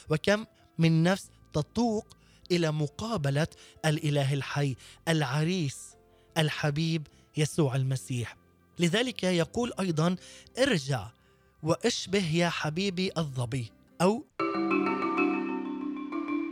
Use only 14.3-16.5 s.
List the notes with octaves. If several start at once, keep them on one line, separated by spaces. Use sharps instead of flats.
D3 E4 G4
G3 E4
G3 D4 F#4
C4 E4 G4
G3 E4
G3 D4 F#4
C4
C4
D4
D4
D4
D4 E4
D4